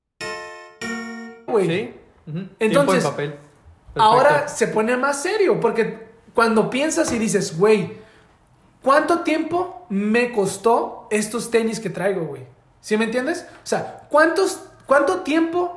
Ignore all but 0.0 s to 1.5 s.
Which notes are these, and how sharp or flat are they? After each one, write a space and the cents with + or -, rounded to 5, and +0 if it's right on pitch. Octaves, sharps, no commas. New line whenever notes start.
F4 +25 A4 +0 D#5 +0
A#3 -35 F#4 -10 A#4 +0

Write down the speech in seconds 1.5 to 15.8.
güey. Sí. Tiempo Entonces, en papel. Ahora se pone más serio, porque cuando piensas y dices, güey, ¿cuánto tiempo me costó estos tenis que traigo, güey? ¿Sí me entiendes? O sea, ¿cuántos, ¿cuánto tiempo